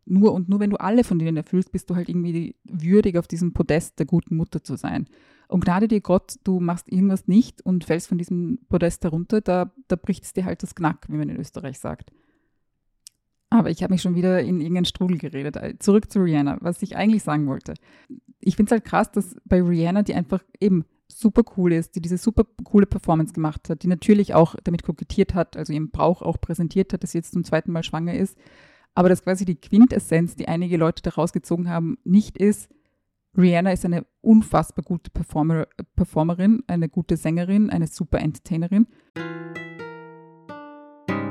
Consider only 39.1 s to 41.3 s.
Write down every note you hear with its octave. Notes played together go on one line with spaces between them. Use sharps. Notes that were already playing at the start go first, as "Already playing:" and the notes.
E3 F4
E5
A#4
D4
G#2 C#3 G3 G#3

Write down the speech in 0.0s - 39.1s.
Nur und nur wenn du alle von denen erfüllst, bist du halt irgendwie würdig auf diesem Podest der guten Mutter zu sein. Und gnade dir Gott, du machst irgendwas nicht und fällst von diesem Podest herunter, da, da bricht es dir halt das Knack, wie man in Österreich sagt. Aber ich habe mich schon wieder in irgendeinen Strudel geredet. Äh, zurück zu Rihanna, was ich eigentlich sagen wollte. Ich finde es halt krass, dass bei Rihanna, die einfach eben super cool ist, die diese super coole Performance gemacht hat, die natürlich auch damit kokettiert hat, also ihren Brauch auch präsentiert hat, dass sie jetzt zum zweiten Mal schwanger ist, aber dass quasi die Quintessenz, die einige Leute da rausgezogen haben, nicht ist, Rihanna ist eine unfassbar gute Performer, Performerin, eine gute Sängerin, eine super Entertainerin.